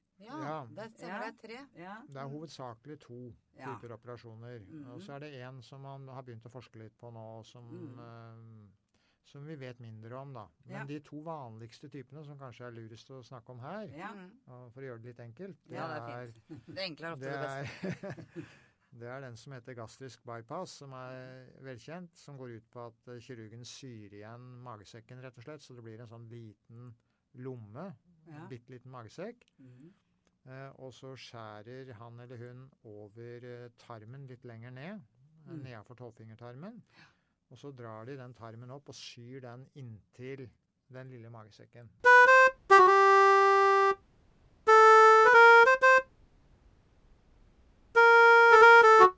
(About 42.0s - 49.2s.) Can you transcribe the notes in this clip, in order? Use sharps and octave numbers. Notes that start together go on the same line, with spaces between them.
B4
C5
G4
F#4
G4
A4
B4
A#4
C5
C5
A#4
A4
A#4
A4
F#4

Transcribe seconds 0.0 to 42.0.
Ja, Ja. det stemmer. Det er tre. Ja. Det er hovedsakelig to Ja. typer operasjoner. Mm. Og så er det én som man har begynt å forske litt på nå, som, Mhm. Som vi vet mindre om, da. Men Ja. de to vanligste typene, som kanskje er lurest å snakke om her, Ja. Mm. for å gjøre det litt enkelt, det, Ja, det er er, Det enkle er ofte det, det beste. er, det er den som heter gastrisk bypass, som er velkjent. Som går ut på at eh, kirurgen syr igjen magesekken, rett og slett. Så det blir en sånn liten lomme. Ja. Bitte liten magesekk. Mm. Eh, og så skjærer han eller hun over eh, tarmen litt lenger ned. mm. nedenfor tolvfingertarmen. Og så drar de den tarmen opp og syr den inntil den lille magesekken.